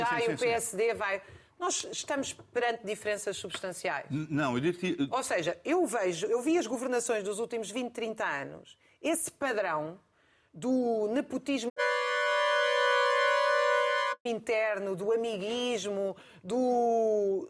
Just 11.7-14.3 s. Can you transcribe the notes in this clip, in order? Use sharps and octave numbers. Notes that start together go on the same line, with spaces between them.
B4 C#5 D5 C6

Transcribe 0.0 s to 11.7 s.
ah, o. PSD vai. Nós estamos perante diferenças substanciais. Não, eu que... Ou seja, eu vejo, eu vi as governações dos últimos 20, 30 anos. Esse padrão do nepotismo